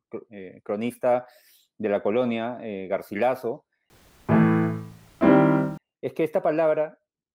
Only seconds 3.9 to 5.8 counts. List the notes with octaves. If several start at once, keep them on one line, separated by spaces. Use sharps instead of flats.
A2 E3 A3
D#3 G3 C4 E4